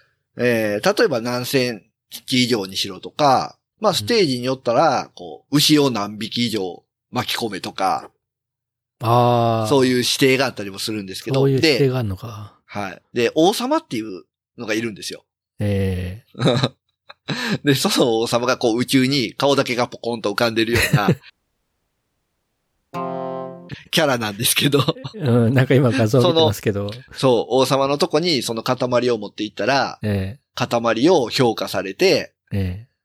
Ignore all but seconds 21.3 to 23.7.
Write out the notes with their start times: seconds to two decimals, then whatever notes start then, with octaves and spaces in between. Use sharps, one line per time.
22.94 C3 F3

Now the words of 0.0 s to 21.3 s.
えー、例えば何千匹以上にしろとか、まあステージによったら、こう、牛を何匹以上巻き込めとか、ああ。そういう指定があったりもするんですけど。そういう指定があるのか。はい。で、王様っていうのがいるんですよ。ええーで、その王様がこう宇宙に顔だけがポコンと浮かんでるような